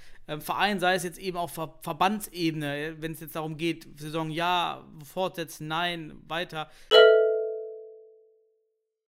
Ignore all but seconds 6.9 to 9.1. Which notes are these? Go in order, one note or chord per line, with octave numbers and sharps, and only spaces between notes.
A4 B4 D#5 E5 F6